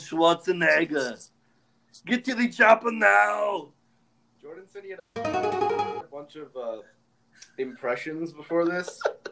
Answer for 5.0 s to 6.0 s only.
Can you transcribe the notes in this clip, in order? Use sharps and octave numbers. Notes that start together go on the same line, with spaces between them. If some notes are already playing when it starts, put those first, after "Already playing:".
A#3
D#4
F#4
G#4
F#4
G#4
A#4
G#4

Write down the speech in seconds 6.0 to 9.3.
a bunch of uh, impressions before this,